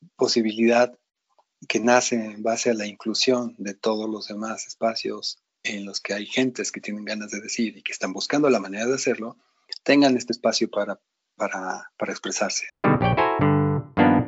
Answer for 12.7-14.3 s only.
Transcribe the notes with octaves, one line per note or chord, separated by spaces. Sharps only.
B2 D3 D#3 G3 G#3
A#1 G4 C#5 D5 G5
E4 F#4 A4 C5 G#5 A#5
G2 D3
G2 D#3 F3 A#3 B3 D4